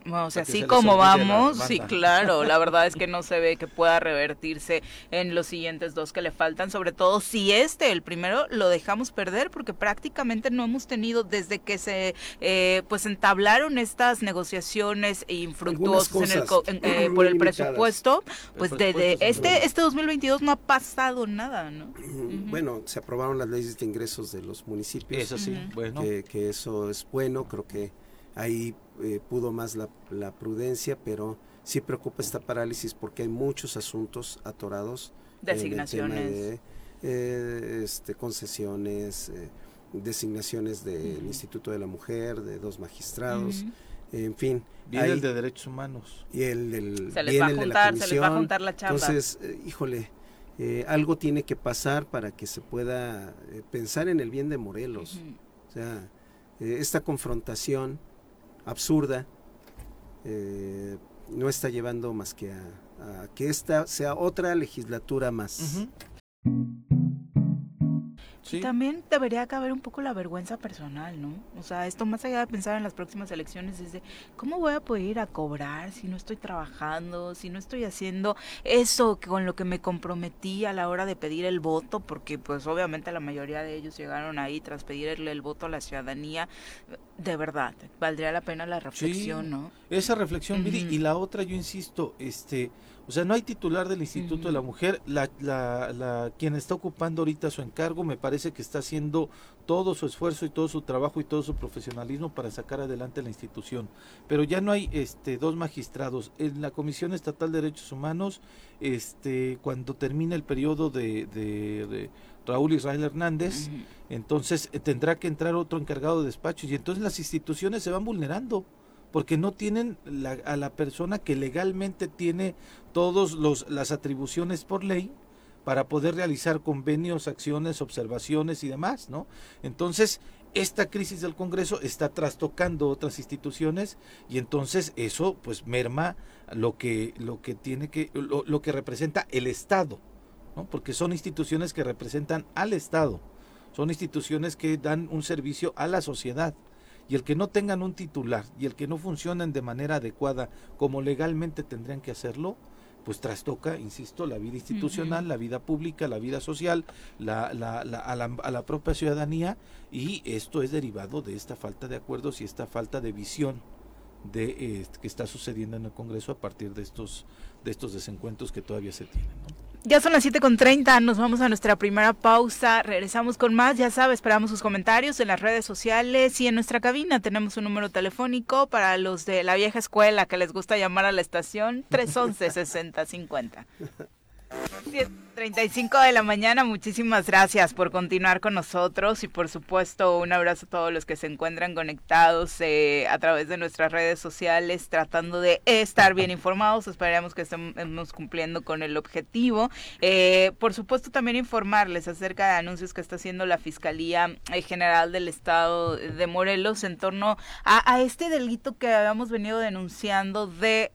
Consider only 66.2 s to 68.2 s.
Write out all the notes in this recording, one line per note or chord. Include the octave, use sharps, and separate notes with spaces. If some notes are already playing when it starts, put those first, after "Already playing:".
B2 A#3 C#4
C#3 E3 B3
C#3 E3 G#3 C#4
D#3 A#3 C#4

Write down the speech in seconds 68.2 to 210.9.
Y también debería caber un poco la vergüenza personal, ¿no? O sea, esto más allá de pensar en las próximas elecciones es de cómo voy a poder ir a cobrar si no estoy trabajando, si no estoy haciendo eso con lo que me comprometí a la hora de pedir el voto, porque pues obviamente la mayoría de ellos llegaron ahí tras pedirle el voto a la ciudadanía. De verdad, valdría la pena la reflexión, ¿no? Esa reflexión, y la otra, yo insisto, este o sea, no hay titular del Instituto de la Mujer. La, la, la, quien está ocupando ahorita su encargo me parece que está haciendo todo su esfuerzo y todo su trabajo y todo su profesionalismo para sacar adelante la institución. Pero ya no hay este, dos magistrados. En la Comisión Estatal de Derechos Humanos, este, cuando termine el periodo de, de, Raúl Israel Hernández, entonces eh, tendrá que entrar otro encargado de despacho y entonces las instituciones se van vulnerando porque no tienen a la persona que legalmente tiene todas las atribuciones por ley para poder realizar convenios, acciones, observaciones y demás, ¿no? Entonces, esta crisis del Congreso está trastocando otras instituciones y entonces eso pues merma lo que lo que tiene que lo, lo que representa el Estado, ¿no? Porque son instituciones que representan al Estado, son instituciones que dan un servicio a la sociedad y el que no tengan un titular y el que no funcionen de manera adecuada como legalmente tendrían que hacerlo, pues trastoca, insisto, la vida institucional, la vida pública, la vida social, la, la, la, a, la, a, la, propia ciudadanía y esto es derivado de esta falta de acuerdos y esta falta de visión de eh, que está sucediendo en el Congreso a partir de estos de estos desencuentros que todavía se tienen. Ya son las 7.30, nos vamos a nuestra primera pausa, regresamos con más, ya sabe, esperamos sus comentarios en las redes sociales y en nuestra cabina tenemos un número telefónico para los de la vieja escuela que les gusta llamar a la estación, 311-6050. 35 de la mañana, muchísimas gracias por continuar con nosotros y por supuesto un abrazo a todos los que se encuentran conectados eh, a través de nuestras redes sociales tratando de estar bien informados. Esperamos que estemos cumpliendo con el objetivo. Eh, por supuesto también informarles acerca de anuncios que está haciendo la Fiscalía eh, General del Estado de Morelos en torno a, a este delito que habíamos venido denunciando de